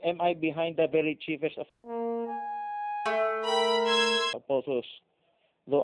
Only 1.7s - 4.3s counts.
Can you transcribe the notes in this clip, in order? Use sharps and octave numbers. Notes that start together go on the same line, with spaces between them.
A#3
G#5
A3
A#4 G5 B5
C6 E6 G#6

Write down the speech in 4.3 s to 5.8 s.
apostles, though